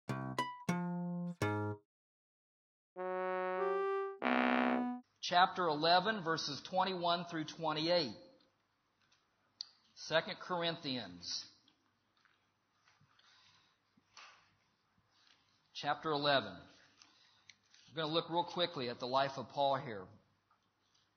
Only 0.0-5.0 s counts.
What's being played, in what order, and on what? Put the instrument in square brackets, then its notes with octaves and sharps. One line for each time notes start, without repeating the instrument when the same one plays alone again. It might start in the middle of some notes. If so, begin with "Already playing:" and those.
[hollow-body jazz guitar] C2
B5
F3
G#2
[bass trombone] F#3
[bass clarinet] G4
[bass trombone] C2 [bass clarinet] B3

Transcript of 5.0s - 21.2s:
chapter 11, verses 21 through 28. 2 Corinthians chapter 11. We're going to look real quickly at the life of Paul here.